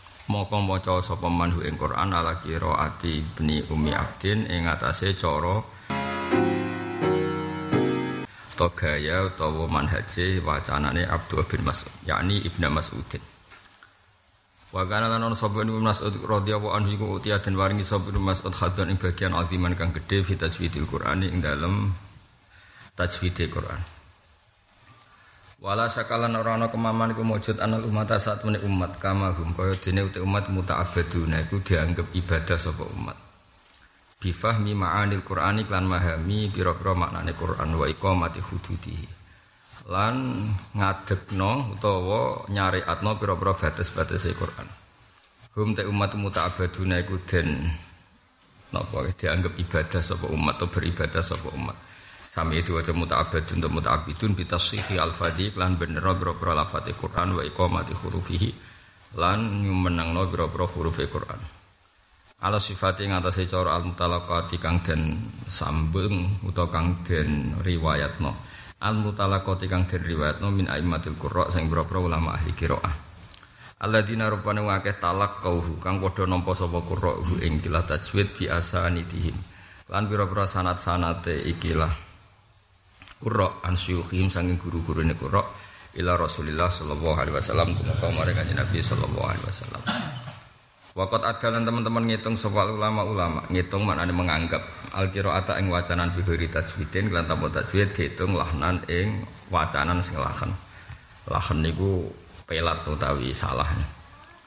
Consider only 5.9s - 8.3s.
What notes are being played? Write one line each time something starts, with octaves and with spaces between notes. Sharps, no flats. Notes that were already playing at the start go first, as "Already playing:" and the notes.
Already playing: F2 C#3 G#3
G#2 F3 C4 F#4
F#2 D#3 F#3
C3 F#3 A#3 D#4 G#4